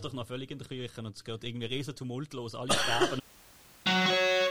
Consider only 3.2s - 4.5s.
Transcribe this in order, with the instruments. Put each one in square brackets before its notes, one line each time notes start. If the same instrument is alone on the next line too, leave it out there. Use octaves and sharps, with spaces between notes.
[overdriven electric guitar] F#3
F#4 C#5